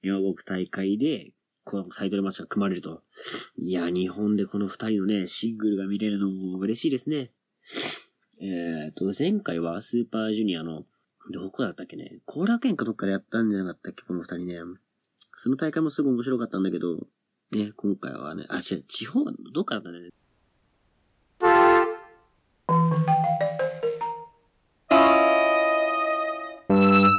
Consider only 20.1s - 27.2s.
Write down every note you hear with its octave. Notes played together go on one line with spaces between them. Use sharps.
F4 G4 A4 A5
E3
D#3
G5
F5
D5
C5
A#4
A#5
C#4 E4 F4 D#5
G2 E6